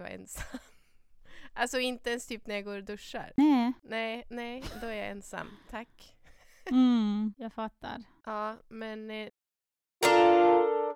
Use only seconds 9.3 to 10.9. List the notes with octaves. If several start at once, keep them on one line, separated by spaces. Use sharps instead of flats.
D4 F4 A4 A#4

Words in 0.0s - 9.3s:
vara ensam. Alltså inte ens typ när jag går och duschar. Nej, Nej, nej, då är jag ensam. Tack. mm. jag fattar. Ja, men eh,